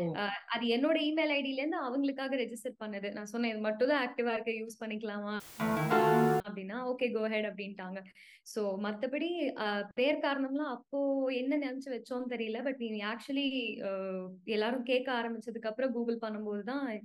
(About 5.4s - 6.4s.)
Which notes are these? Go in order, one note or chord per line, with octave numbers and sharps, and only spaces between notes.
E2 A3
D#3 E4
F4 F#4 A4
A#3